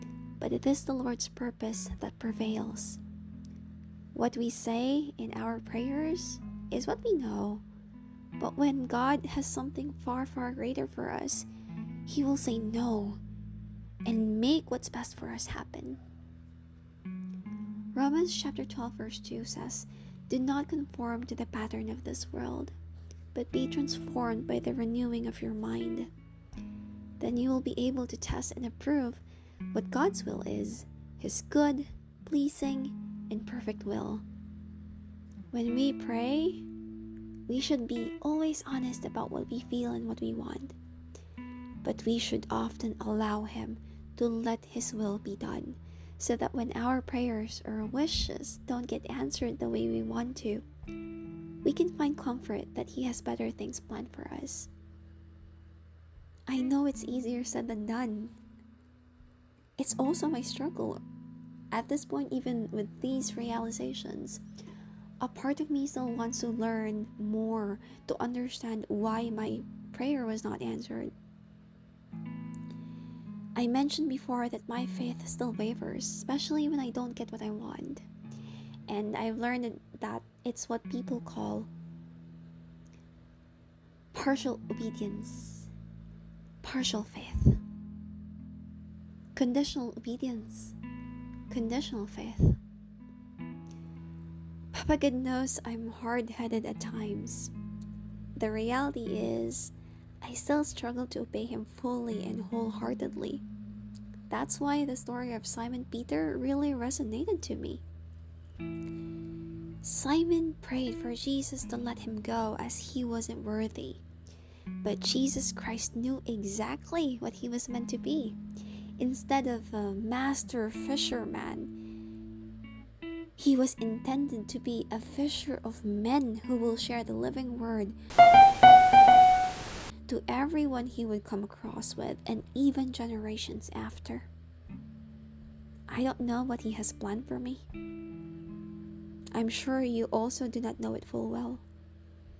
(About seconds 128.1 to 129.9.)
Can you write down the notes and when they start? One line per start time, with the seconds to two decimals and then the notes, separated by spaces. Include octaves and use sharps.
128.18 F5
128.34 G5
128.63 F#5
128.93 G5
129.08 F#5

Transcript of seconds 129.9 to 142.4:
to everyone he would come across with and even generations after. I don't know what he has planned for me. I'm sure you also do not know it full well.